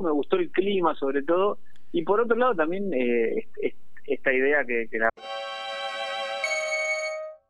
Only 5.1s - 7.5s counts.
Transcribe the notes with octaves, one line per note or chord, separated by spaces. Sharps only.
C#5 E5 G5
D#5 C#7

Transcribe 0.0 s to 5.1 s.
me gustó el clima sobre todo, y por otro lado también eh, es- es- esta idea que, la